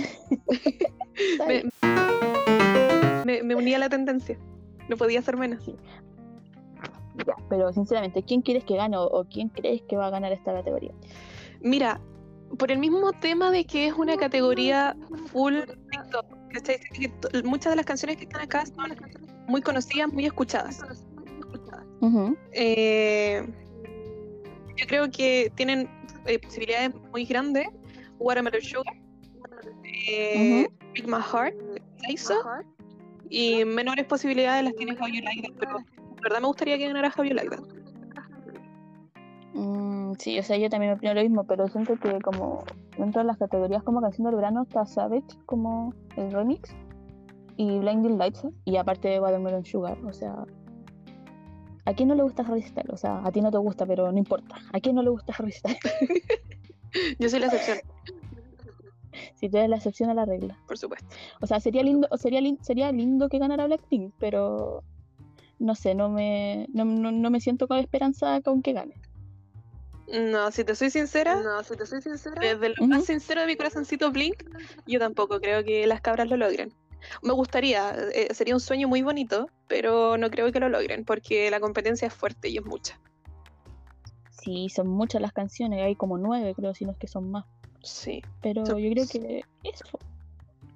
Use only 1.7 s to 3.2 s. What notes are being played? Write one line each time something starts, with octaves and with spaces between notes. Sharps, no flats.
A#2
F#4
A#4
A#3
C#5
A3
G3
C4
E4
C#3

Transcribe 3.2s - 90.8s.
me, me uní a la tendencia. No podía hacer menos. Ya, pero sinceramente, ¿quién quieres que gane o, o quién crees que va a ganar esta categoría? Mira, por el mismo tema de que es una categoría full muchas de las canciones que están acá son muy conocidas, muy escuchadas. Eh, yo creo que tienen eh, posibilidades muy grandes. Watermelon Sugar, eh, Break My Heart, So, y menores posibilidades las tiene How You Like That, pero de verdad me gustaría que ganara How You Like That. Mm, sí, o sea, yo también opino lo mismo, pero siento que como dentro de las categorías como canción del verano está Savage como el remix y Blinding Lights y aparte de Watermelon Sugar, o sea, ¿a quién no le gusta Harry Styles? O sea, a ti no te gusta, pero no importa. ¿A quién no le gusta Harry Styles? Yo soy la excepción, si tú eres la excepción a la regla. por supuesto. O sea, sería lindo, sería, sería lindo que ganara Blackpink, pero no sé, no me, no, no- no me siento con esperanza con que gane. No, si te soy sincera, No, si te soy sincera. desde lo más sincero de mi corazoncito Blink, yo tampoco creo que las cabras lo logren. Me gustaría, eh, sería un sueño muy bonito, pero no creo que lo logren porque la competencia es fuerte y es mucha. Sí, son muchas las canciones, hay como nueve, creo, si no es que son más. Sí. Pero yo creo que eso.